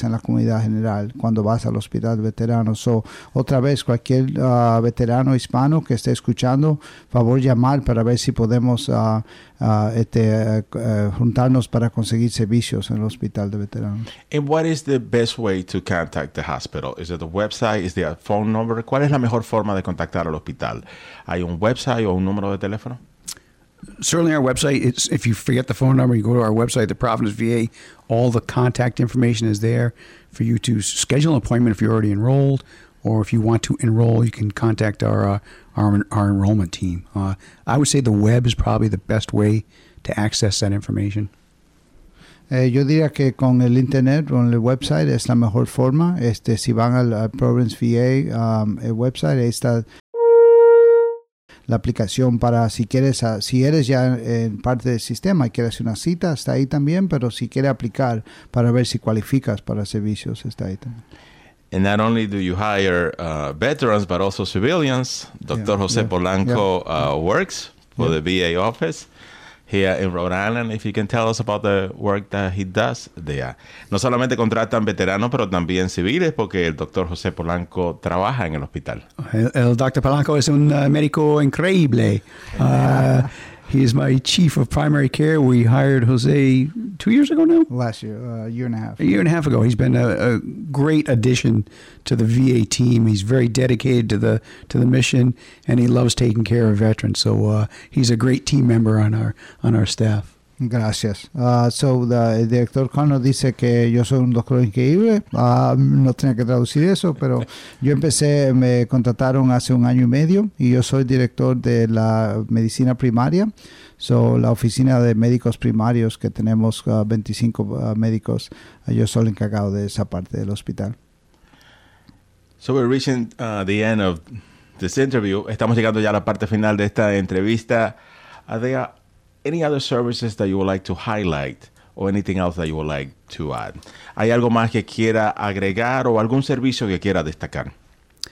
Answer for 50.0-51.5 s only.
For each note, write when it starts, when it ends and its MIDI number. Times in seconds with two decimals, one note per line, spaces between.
50.15 51.12 70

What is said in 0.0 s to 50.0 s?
en la comunidad general cuando vas al hospital de veteranos. O otra vez, cualquier ah, veterano hispano que esté escuchando, favor llamar para ver si podemos ah, ah, este, eh, juntarnos para conseguir servicios en el hospital de veteranos. And what is the best way to contact the hospital? Is it the website? Is there a phone number? ¿Cuál es la mejor forma de contactar al hospital? ¿Hay un website o un número de teléfono? certainly our website it's if you forget the phone number you go to our website the providence va all the contact information is there for you to schedule an appointment if you're already enrolled or if you want to enroll you can contact our uh, our, our enrollment team uh, i would say the web is probably the best way to access that information Eh, yo diría que con el internet, con el website es la mejor forma. Este, si van al, al Providence VA um, el website, ahí está